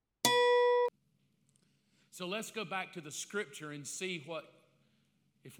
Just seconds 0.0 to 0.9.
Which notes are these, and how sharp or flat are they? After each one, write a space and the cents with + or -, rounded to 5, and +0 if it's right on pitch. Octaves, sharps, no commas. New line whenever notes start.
B4 -20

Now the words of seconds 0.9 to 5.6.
So let's go back to the scripture and see what, if